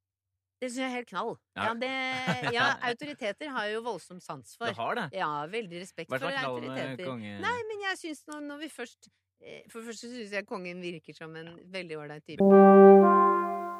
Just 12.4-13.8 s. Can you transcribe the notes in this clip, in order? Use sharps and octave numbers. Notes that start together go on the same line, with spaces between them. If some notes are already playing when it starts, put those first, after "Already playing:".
Already playing: G3
G4
F4